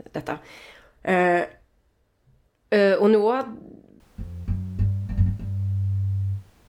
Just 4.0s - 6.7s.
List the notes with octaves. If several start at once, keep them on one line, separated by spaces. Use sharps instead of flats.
F2
F#2
G2
G2
F#2
G2
G2